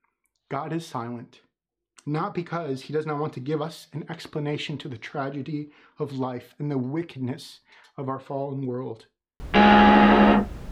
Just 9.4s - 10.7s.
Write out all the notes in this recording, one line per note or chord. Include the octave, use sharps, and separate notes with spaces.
D2 G#3